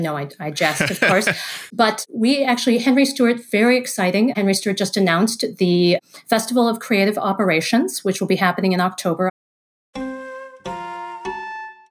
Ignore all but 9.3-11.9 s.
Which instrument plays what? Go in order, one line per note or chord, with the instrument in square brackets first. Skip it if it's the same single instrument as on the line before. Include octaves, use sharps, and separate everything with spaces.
[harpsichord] C4 [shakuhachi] C5
[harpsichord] F3 [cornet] F4 [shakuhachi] A#5
[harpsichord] F#4 [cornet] A5